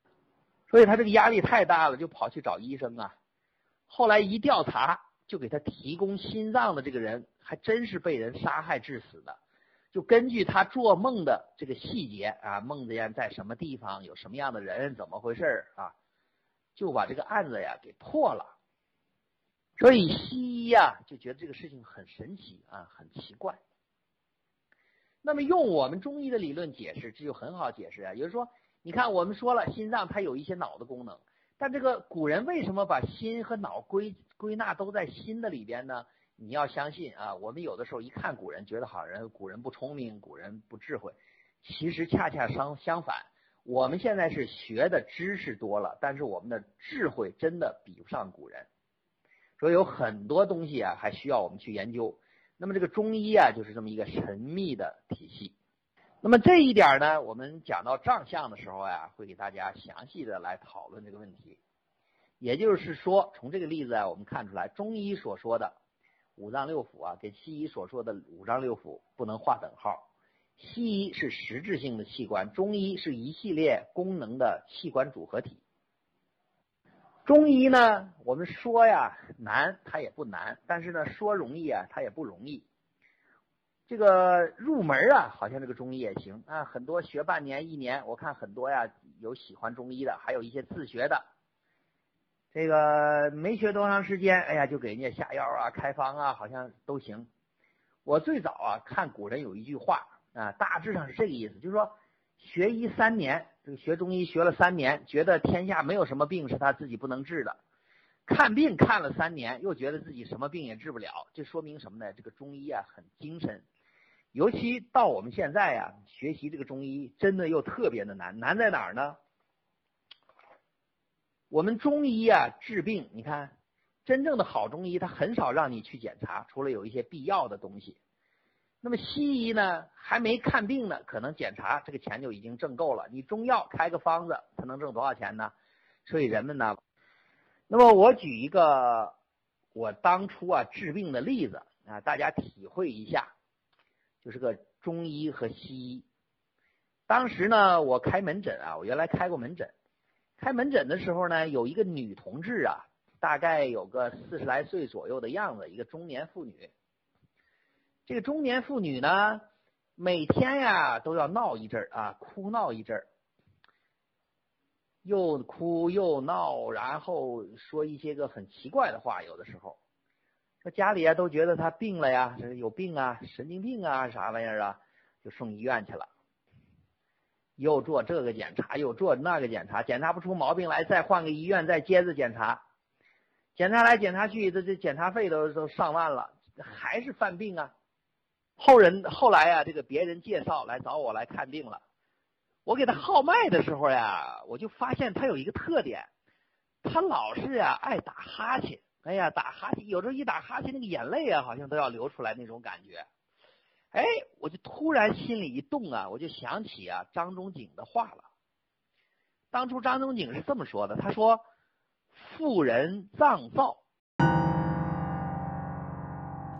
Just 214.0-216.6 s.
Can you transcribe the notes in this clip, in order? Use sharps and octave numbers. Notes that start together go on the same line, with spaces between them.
F#1 D#2 E3 A#5 F#6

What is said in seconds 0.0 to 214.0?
所以他这个压力太大了，就跑去找医生啊。后来一调查，就给他提供心脏的这个人还真是被人杀害致死的。就根据他做梦的这个细节啊，梦见在什么地方，有什么样的人，怎么回事啊，就把这个案子呀给破了。所以西医呀就觉得这个事情很神奇啊，很奇怪。那么用我们中医的理论解释，这就很好解释啊。也就是说，你看我们说了，心脏它有一些脑的功能，但这个古人为什么把心和脑归归纳都在心的里边呢？你要相信啊，我们有的时候一看古人，觉得好人古人不聪明，古人不智慧，其实恰恰相相反。我们现在是学的知识多了，但是我们的智慧真的比不上古人，所以有很多东西啊，还需要我们去研究。那么这个中医啊，就是这么一个神秘的体系。那么这一点呢，我们讲到脏象的时候呀，会给大家详细的来讨论这个问题。也就是说，从这个例子啊，我们看出来中医所说的。五脏六腑啊，跟西医所说的五脏六腑不能划等号。西医是实质性的器官，中医是一系列功能的器官组合体。中医呢，我们说呀难，它也不难；但是呢，说容易啊，它也不容易。这个入门啊，好像这个中医也行啊，很多学半年一年，我看很多呀，有喜欢中医的，还有一些自学的。这个没学多长时间，哎呀，就给人家下药啊、开方啊，好像都行。我最早啊看古人有一句话啊，大致上是这个意思，就是说学医三年，这个学中医学了三年，觉得天下没有什么病是他自己不能治的。看病看了三年，又觉得自己什么病也治不了，这说明什么呢？这个中医啊很精神。尤其到我们现在呀，学习这个中医真的又特别的难，难在哪儿呢？我们中医啊治病，你看，真正的好中医他很少让你去检查，除了有一些必要的东西。那么西医呢，还没看病呢，可能检查这个钱就已经挣够了。你中药开个方子，他能挣多少钱呢？所以人们呢，那么我举一个我当初啊治病的例子啊，大家体会一下。就是个中医和西医。当时呢，我开门诊啊，我原来开过门诊。开门诊的时候呢，有一个女同志啊，大概有个四十来岁左右的样子，一个中年妇女。这个中年妇女呢，每天呀都要闹一阵啊，哭闹一阵又哭又闹，然后说一些个很奇怪的话，有的时候。家里啊都觉得他病了呀，这有病啊，神经病啊，啥玩意儿啊，就送医院去了，又做这个检查，又做那个检查，检查不出毛病来，再换个医院，再接着检查，检查来检查去，这这检查费都都上万了，还是犯病啊。后人后来呀，这个别人介绍来找我来看病了，我给他号脉的时候呀，我就发现他有一个特点，他老是呀爱打哈欠。哎呀，打哈欠，有时候一打哈欠，那个眼泪啊，好像都要流出来那种感觉。哎，我就突然心里一动啊，我就想起啊张仲景的话了。当初张仲景是这么说的，他说：“妇人脏燥，